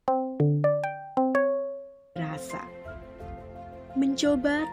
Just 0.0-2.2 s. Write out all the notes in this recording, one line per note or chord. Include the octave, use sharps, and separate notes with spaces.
C4
D3
D5
G5
C4
C#5